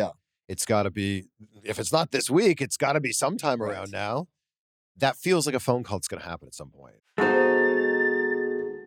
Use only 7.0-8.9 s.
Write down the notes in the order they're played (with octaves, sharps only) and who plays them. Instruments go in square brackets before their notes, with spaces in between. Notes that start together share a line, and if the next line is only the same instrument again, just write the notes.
[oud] D#2 C5 [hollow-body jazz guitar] G#3 D#4 [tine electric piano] B3 F#4 A4 [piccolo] A6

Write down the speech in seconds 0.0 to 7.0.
Yeah. It's got to be if it's not this week, it's got to be sometime Right. around now." That feels like a phone call that's going to happen at some point.